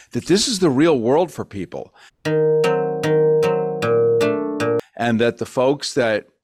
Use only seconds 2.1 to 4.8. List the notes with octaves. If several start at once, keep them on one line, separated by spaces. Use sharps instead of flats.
D#3
F#3 C4
D#3
F#3 C4
A#2
A3 D4
A#2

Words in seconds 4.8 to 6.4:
and that the folks that